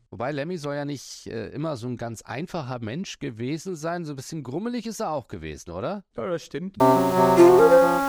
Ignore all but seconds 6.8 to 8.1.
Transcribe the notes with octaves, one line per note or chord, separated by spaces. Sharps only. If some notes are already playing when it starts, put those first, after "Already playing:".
Already playing: C3 C#4
F#3
C3
F3 F4
F#4
C#4 A#4
C5
F3